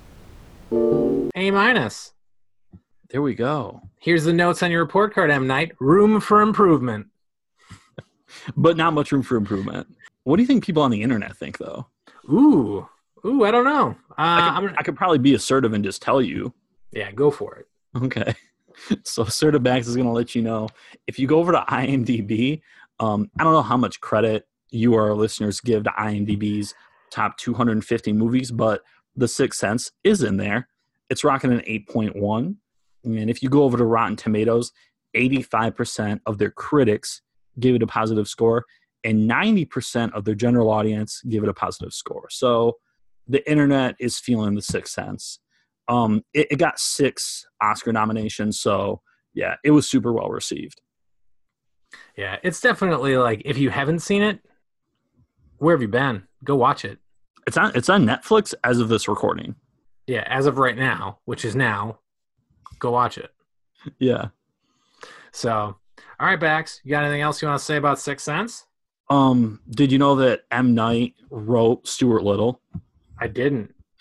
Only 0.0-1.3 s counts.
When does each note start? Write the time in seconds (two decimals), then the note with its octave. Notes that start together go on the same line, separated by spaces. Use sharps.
0.72 A#2 A4 D5
0.92 D3 C#4 G4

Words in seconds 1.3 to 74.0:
A minus. There we go. Here's the notes on your report card, M Night. Room for improvement. But not much room for improvement. What do you think people on the internet think, though? Ooh, ooh, I don't know. Uh, I, could, I could probably be assertive and just tell you. yeah, go for it. Okay. So Assertive Bax is going to let you know if you go over to IMDb. Um, I don't know how much credit you or our listeners give to IMDb's top 250 movies, but The Sixth Sense is in there. It's rocking an 8.1. And if you go over to Rotten Tomatoes, 85% of their critics give it a positive score, and 90% of their general audience give it a positive score. So the internet is feeling The Sixth Sense. Um, it, it got six Oscar nominations, so yeah, it was super well received. Yeah, it's definitely like if you haven't seen it, where have you been? Go watch it. It's on it's on Netflix as of this recording. Yeah, as of right now, which is now, go watch it. Yeah. So, all right, Bax, you got anything else you want to say about Sixth Sense? Um, did you know that M Night wrote Stuart Little? I didn't.